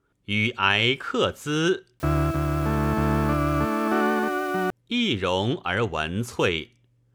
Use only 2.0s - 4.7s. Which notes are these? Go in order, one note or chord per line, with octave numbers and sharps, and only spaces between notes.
D2 E4
D2
A3
D2
D4
A3
D4 F#4
D4
F#3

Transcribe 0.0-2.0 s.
与哀克咨，